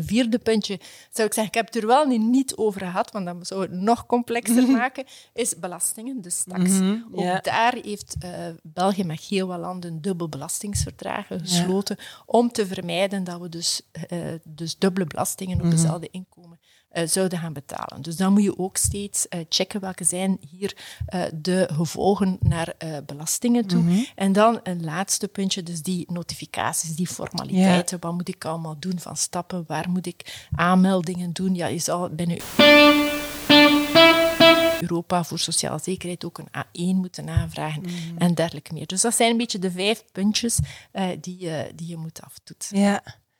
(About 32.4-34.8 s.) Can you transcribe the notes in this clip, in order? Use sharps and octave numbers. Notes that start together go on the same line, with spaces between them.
D4
D4
E4
E4